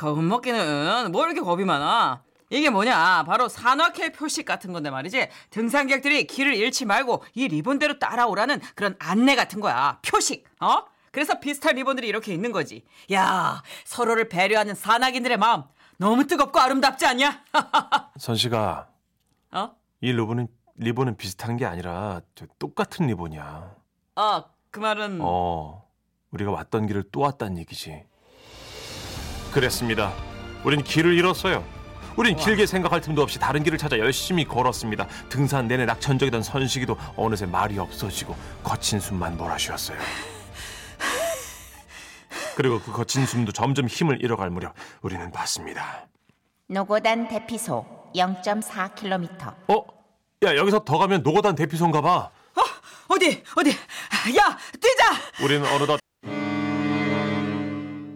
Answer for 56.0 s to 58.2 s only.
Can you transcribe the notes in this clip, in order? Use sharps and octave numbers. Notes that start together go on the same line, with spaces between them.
G#2 D3 D4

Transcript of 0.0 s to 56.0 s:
겁먹기는 뭐 이렇게 겁이 많아? 이게 뭐냐? 바로 산악회 표식 같은 건데 말이지. 등산객들이 길을 잃지 말고 이 리본대로 따라오라는 그런 안내 같은 거야. 표식. 어? 그래서 비슷한 리본들이 이렇게 있는 거지. 야, 서로를 배려하는 산악인들의 마음 너무 뜨겁고 아름답지 않냐? 선씨가 어? 이 리본은 리본은 비슷한 게 아니라 저 똑같은 리본이야 아, 그 말은 어, 우리가 왔던 길을 또 왔다는 얘기지. 그랬습니다. 우린 길을 잃었어요. 우린 길게 생각할 틈도 없이 다른 길을 찾아 열심히 걸었습니다. 등산 내내 낙천적이던 선식이도 어느새 말이 없어지고 거친 숨만 몰아쉬었어요. 그리고 그 거친 숨도 점점 힘을 잃어갈 무렵 우리는 봤습니다. 노고단 대피소 0.4km. 어? 야 여기서 더 가면 노고단 대피소인가 봐. 어, 어디 어디 야 뛰자 우리는 어느덧